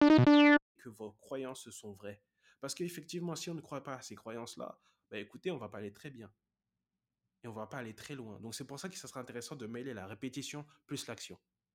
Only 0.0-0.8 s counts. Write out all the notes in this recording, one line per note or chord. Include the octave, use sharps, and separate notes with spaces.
D4
D#4
B2
D4